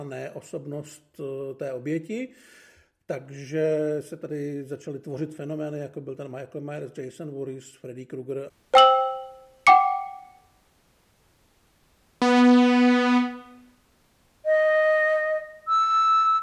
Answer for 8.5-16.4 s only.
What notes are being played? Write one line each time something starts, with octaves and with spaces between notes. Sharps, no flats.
C5 G5 E6 F#7
F#5 G5 D6 C#7
B3
D#5
E6